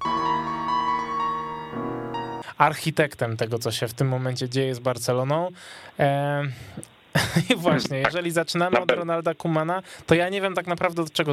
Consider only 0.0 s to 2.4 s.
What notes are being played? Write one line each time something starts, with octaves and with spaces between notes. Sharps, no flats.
C#6
D#2 D#3 A#3 E4 B5
B5
A#5
C#6
B5
B5
C#6
C#6
A#5
B2 A#3 C#4 E4
A#5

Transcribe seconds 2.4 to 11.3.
architektem tego, co się w tym momencie dzieje z Barceloną. I właśnie, jeżeli zaczynamy od Ronalda Kumana, to ja nie wiem tak naprawdę od czego